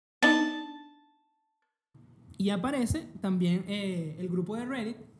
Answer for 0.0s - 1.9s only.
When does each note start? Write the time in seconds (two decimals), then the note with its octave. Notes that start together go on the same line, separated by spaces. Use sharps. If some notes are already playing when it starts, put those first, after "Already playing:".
0.23 B3 D4 D#4 A5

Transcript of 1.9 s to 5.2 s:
Y aparece también eh, el grupo de Reddit,